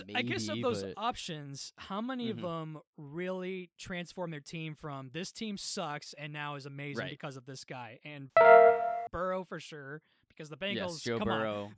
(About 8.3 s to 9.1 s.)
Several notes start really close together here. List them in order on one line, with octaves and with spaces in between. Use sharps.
E5 A#4 F5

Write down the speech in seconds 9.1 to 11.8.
Burrow for sure, because the Bengals yes, come on,